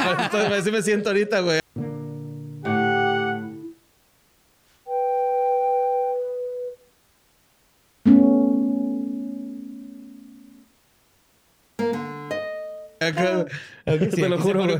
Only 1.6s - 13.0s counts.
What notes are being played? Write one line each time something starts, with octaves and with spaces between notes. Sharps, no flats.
A#2 D3 A#3
A2 G4 F#5
B4 G5
A3 B3 C#4
A#3
D3
D#5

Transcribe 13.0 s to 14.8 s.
Acá. Te lo juro, un güey.